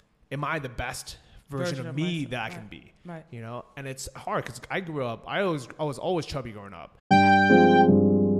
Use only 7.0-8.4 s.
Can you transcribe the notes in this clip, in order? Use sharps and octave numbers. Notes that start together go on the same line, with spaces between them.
G2 G5
F3 G#3 C4 F4
G2